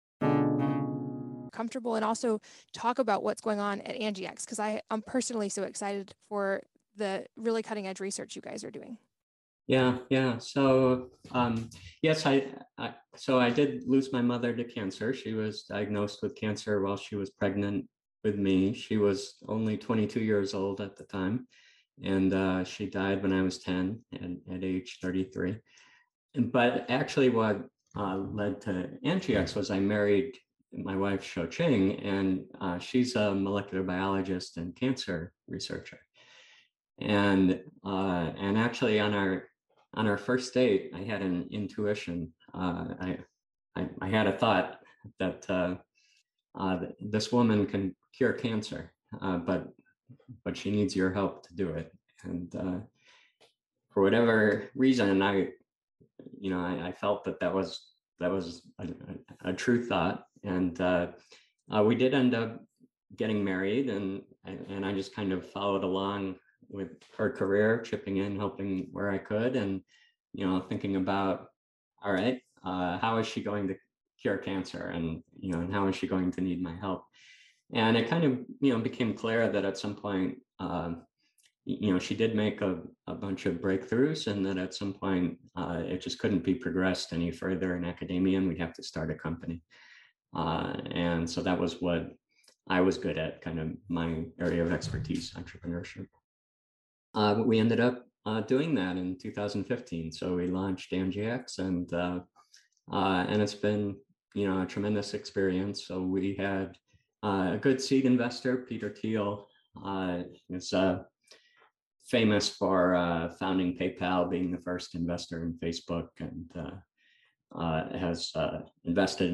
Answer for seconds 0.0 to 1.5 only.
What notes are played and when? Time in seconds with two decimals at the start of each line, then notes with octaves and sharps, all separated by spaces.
0.21 B2 D3 G#3 C#4 F4 G#4
0.59 C#3